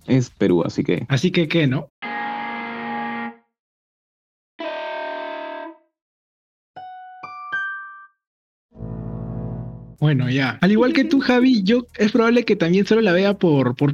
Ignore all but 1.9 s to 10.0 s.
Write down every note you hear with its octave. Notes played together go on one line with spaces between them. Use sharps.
A#3 G#4
E4 D#5
F#5
D6
G6
A1 B2